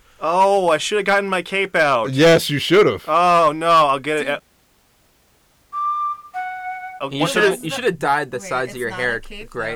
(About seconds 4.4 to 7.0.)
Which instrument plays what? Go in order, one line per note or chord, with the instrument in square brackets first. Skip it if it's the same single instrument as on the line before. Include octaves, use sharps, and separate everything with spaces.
[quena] D6
F#5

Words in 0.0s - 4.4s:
oh, I should have gotten my cape out. Yes, you should have. Oh no, I'll get it.